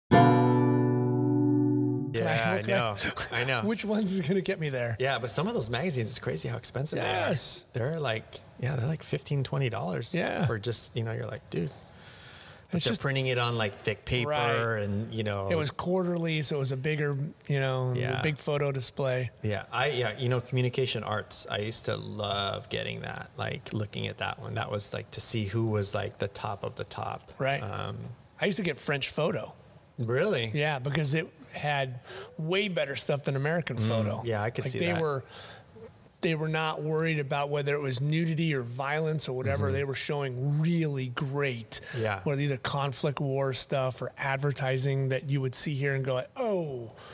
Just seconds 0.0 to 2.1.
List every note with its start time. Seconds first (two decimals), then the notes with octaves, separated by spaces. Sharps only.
0.11 B2 D3 D4 A4 B4 F5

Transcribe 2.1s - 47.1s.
can I? Yeah, I know. I know. Which one's going to get me there? yeah. But some of those magazines, it's crazy how expensive Yes. they are. They're like yeah, they're like 15 dollars. Yeah. for just you know, you're like dude. It's they're just printing it on like thick paper Right. and you know it was quarterly, so it was a bigger, you know, Yeah. big photo display. Yeah, I yeah, you know, communication arts. I used to love getting that, like looking at that one. That was like to see who was like the top of the top. Right. Um, I used to get French photo. really? Yeah, because it had way better stuff than American photo. Mm, yeah, I could like see they that. were they were not worried about whether it was nudity or violence or whatever. They were showing really great, Mm-hmm. Yeah. whether either conflict war stuff or advertising that you would see here and go, like, oh,